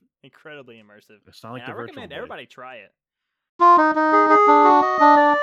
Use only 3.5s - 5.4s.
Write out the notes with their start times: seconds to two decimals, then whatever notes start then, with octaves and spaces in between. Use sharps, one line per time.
3.60 F4
3.78 D#4
3.95 D#4
4.13 G#4
4.30 G#4
4.48 D4
4.64 F#4
4.82 D#5
5.00 D4
5.16 D5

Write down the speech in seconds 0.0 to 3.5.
incredibly immersive. It's not like And the I recommend boy. everybody try it.